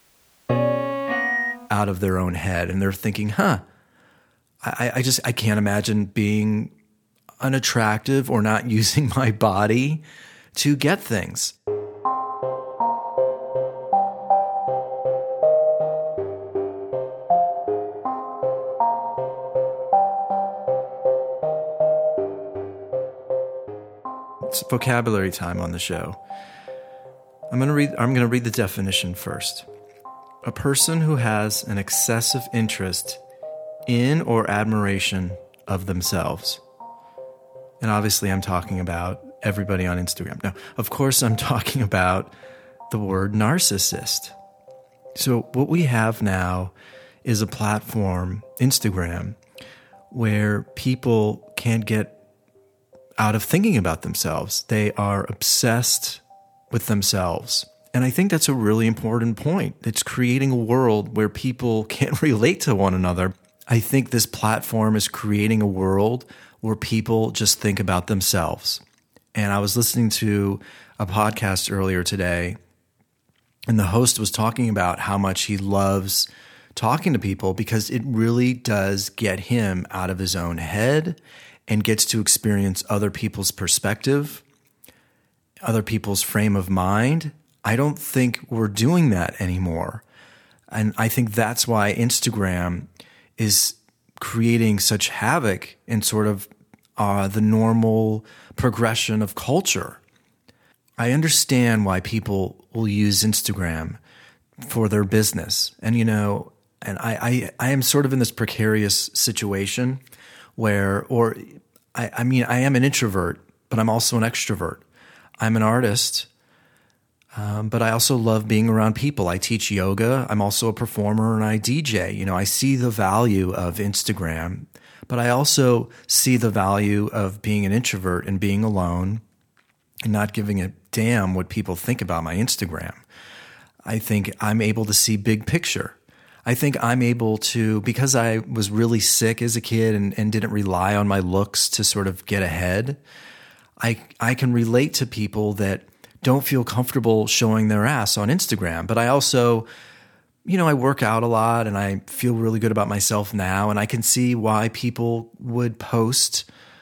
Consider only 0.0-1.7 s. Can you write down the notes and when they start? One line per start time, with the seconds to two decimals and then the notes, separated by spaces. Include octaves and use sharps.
0.50 B2 C#4 G#4 D5
1.08 A#3 B3 F#5 A#6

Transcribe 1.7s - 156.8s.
out of their own head and they're thinking, huh, I, I just I can't imagine being unattractive or not using my body to get things. It's vocabulary time on the show. I'm going to read I'm going to read the definition first. A person who has an excessive interest in or admiration of themselves. And obviously, I'm talking about everybody on Instagram. Now, of course, I'm talking about the word narcissist. So, what we have now is a platform, Instagram, where people can't get out of thinking about themselves. They are obsessed with themselves. And I think that's a really important point. It's creating a world where people can't relate to one another I think this platform is creating a world where people just think about themselves. And I was listening to a podcast earlier today, and the host was talking about how much he loves talking to people because it really does get him out of his own head and gets to experience other people's perspective, other people's frame of mind. I don't think we're doing that anymore. And I think that's why Instagram is creating such havoc in sort of uh, the normal progression of culture. I understand why people will use Instagram for their business. And, you know, and I, I, I am sort of in this precarious situation where, or I, I mean, I am an introvert, but I'm also an extrovert. I'm an artist um, but I also love being around people. I teach yoga. I'm also a performer and I DJ. You know, I see the value of Instagram, but I also see the value of being an introvert and being alone and not giving a damn what people think about my Instagram. I think I'm able to see big picture. I think I'm able to, because I was really sick as a kid and, and didn't rely on my looks to sort of get ahead, I, I can relate to people that don't feel comfortable showing their ass on Instagram. But I also, you know, I work out a lot and I feel really good about myself now. And I can see why people would post